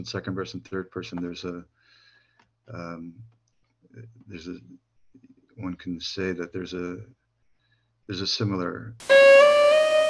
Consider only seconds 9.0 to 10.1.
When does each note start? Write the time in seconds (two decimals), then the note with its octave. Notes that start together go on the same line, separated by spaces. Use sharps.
9.10 C#5
9.40 D5
9.71 D#5